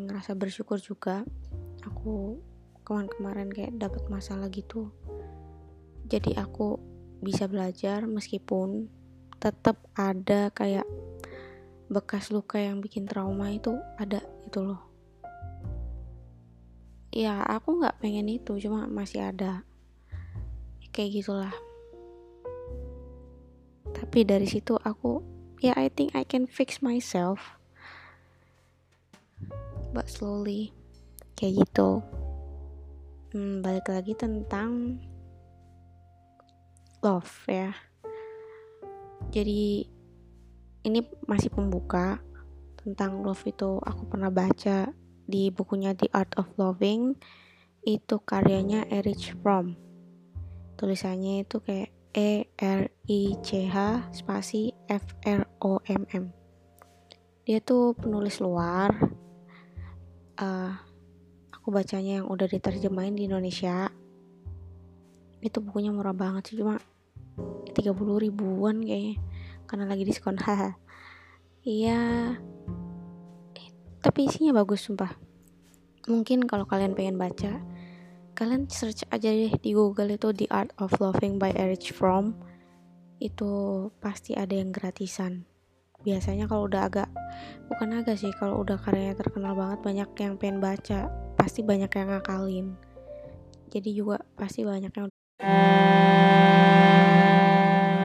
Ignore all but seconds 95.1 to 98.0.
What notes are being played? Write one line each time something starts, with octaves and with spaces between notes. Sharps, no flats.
F3 G3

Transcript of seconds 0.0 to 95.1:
ngerasa bersyukur juga. Aku kemarin-kemarin kayak dapat masalah gitu. Jadi aku bisa belajar meskipun tetap ada kayak bekas luka yang bikin trauma itu ada itu loh. Ya aku nggak pengen itu cuma masih ada kayak gitulah. Tapi dari situ aku ya yeah, I think I can fix myself. But slowly kayak gitu. Hmm, balik lagi tentang love ya. Jadi ini masih pembuka tentang love itu. Aku pernah baca di bukunya The Art of Loving. Itu karyanya Erich Fromm tulisannya itu kayak E R I C H spasi F R O M M. Dia tuh penulis luar. Uh, aku bacanya yang udah diterjemahin di Indonesia. Itu bukunya murah banget sih cuma 30 ribuan kayaknya karena lagi diskon. Haha. Iya. Tapi isinya bagus sumpah. Mungkin kalau kalian pengen baca kalian search aja deh di Google itu The Art of Loving by Erich Fromm. Itu pasti ada yang gratisan. Biasanya kalau udah agak bukan agak sih kalau udah karyanya terkenal banget banyak yang pengen baca pasti banyak yang ngakalin. Jadi juga pasti banyak yang